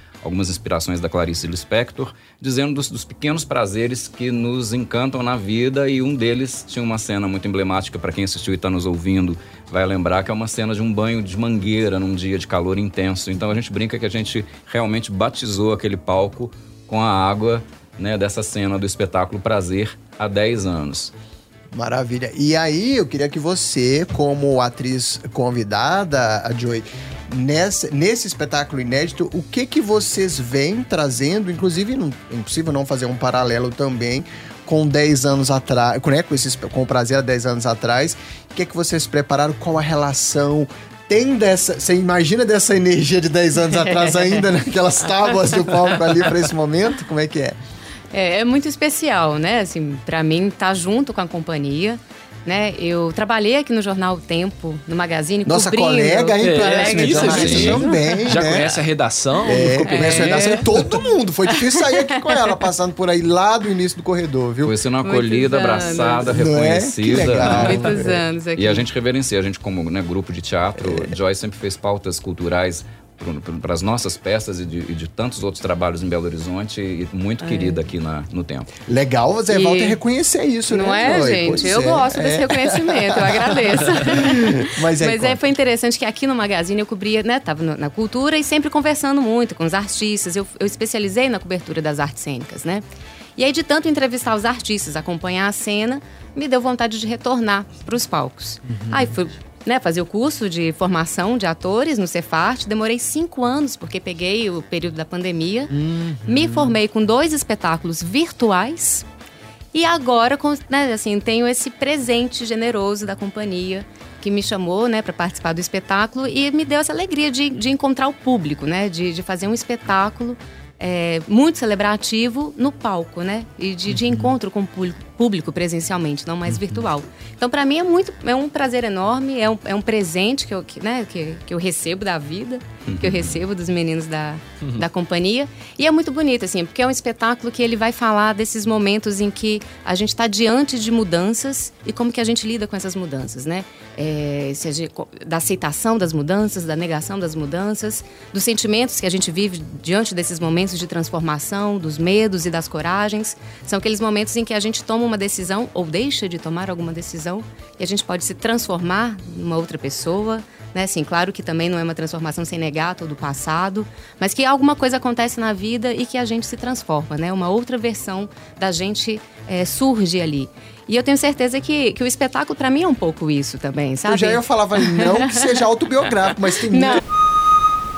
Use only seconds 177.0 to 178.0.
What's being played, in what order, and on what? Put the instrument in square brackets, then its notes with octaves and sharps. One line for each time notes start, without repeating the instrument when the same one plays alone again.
[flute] D#6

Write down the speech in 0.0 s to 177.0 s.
algumas inspirações da Clarice Lispector, dizendo dos, dos, pequenos prazeres que nos encantam na vida e um deles tinha uma cena muito emblemática para quem assistiu e está nos ouvindo vai lembrar que é uma cena de um banho de mangueira num dia de calor intenso. Então a gente brinca que a gente realmente batizou aquele palco com a água né, dessa cena do espetáculo Prazer há 10 anos. Maravilha. E aí, eu queria que você, como atriz convidada, a Joy, nessa, nesse espetáculo inédito, o que que vocês vêm trazendo? Inclusive, não, é impossível não fazer um paralelo também com 10 anos atrás, né, com, esses, com o prazer há 10 anos atrás. O que que vocês prepararam? Qual a relação? Tem dessa. Você imagina dessa energia de 10 anos atrás ainda, naquelas tábuas do palco ali para esse momento? Como é que é? É, é muito especial, né? Assim, para mim, estar tá junto com a companhia. Né? Eu trabalhei aqui no jornal o Tempo, no Magazine, Nossa cobrindo. colega, hein? É, é, isso, também, Já né? conhece a redação? É, conhece a redação. Todo mundo. Foi difícil sair aqui com ela, passando por aí lá do início do corredor, viu? Foi sendo acolhida, abraçada, é? reconhecida. É? Muitos anos aqui. E a gente reverencia, a gente como né, grupo de teatro, é. Joyce sempre fez pautas culturais para as nossas peças e de, e de, tantos outros trabalhos em Belo Horizonte e muito é. querida aqui na, no tempo. Legal, você e... volta a reconhecer isso, não né? Não é, gente? Pois eu é. gosto desse é. reconhecimento, eu agradeço. Mas, é, Mas é, foi interessante que aqui no Magazine eu cobria, né, tava no, na cultura e sempre conversando muito com os artistas. Eu, eu especializei na cobertura das artes cênicas, né? E aí, de tanto entrevistar os artistas, acompanhar a cena, me deu vontade de retornar para os palcos. Uhum. Aí fui né, fazer o curso de formação de atores no Cefart. Demorei cinco anos, porque peguei o período da pandemia. Uhum. Me formei com dois espetáculos virtuais. E agora, né, assim, tenho esse presente generoso da companhia que me chamou, né, para participar do espetáculo e me deu essa alegria de, de encontrar o público, né, de, de fazer um espetáculo é, muito celebrativo no palco, né? E de, de uhum. encontro com o público presencialmente, não mais uhum. virtual. Então, para mim é muito, é um prazer enorme, é um, é um presente que eu, que, né, que, que eu recebo da vida, uhum. que eu uhum. recebo dos meninos da, uhum. da companhia. E é muito bonito, assim, porque é um espetáculo que ele vai falar desses momentos em que a gente está diante de mudanças e como que a gente lida com essas mudanças, né? É, seja, da aceitação das mudanças, da negação das mudanças, dos sentimentos que a gente vive diante desses momentos momentos de transformação, dos medos e das coragens. São aqueles momentos em que a gente toma uma decisão ou deixa de tomar alguma decisão e a gente pode se transformar numa outra pessoa. Né? Assim, claro que também não é uma transformação sem negar todo o passado, mas que alguma coisa acontece na vida e que a gente se transforma, né? Uma outra versão da gente é, surge ali. E eu tenho certeza que, que o espetáculo, para mim, é um pouco isso também, sabe? Eu já ia falar, falei, não que seja autobiográfico, mas tem muito Não.